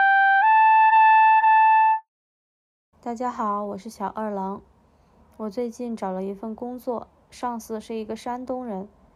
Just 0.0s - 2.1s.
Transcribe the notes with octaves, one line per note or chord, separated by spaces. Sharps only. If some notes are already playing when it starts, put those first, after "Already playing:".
Already playing: G5
A5
A5
A5